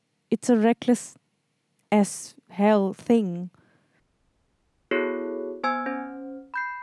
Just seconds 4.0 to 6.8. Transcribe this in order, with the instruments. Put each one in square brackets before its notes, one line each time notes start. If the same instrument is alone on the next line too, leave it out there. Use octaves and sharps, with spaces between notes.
[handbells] B3 E4 F#4 G#4 A4 C#5
B3 C5 G#5 E6 G#6
C#4 C5
B5 G6 C7